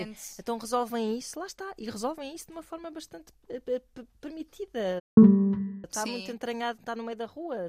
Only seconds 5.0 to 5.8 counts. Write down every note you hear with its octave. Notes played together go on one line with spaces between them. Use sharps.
A3
G3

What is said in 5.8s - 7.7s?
Está Sim. muito entranhado, está no meio da rua.